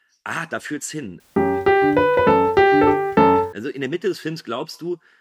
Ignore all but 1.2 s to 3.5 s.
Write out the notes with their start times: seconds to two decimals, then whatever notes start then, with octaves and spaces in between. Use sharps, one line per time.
1.36 F#2 G4
1.66 G4
1.82 D3
1.97 B4
2.17 B4
2.27 F#2 A4
2.57 G4
2.72 D3
2.81 A4
2.87 G4
3.17 F#2 A4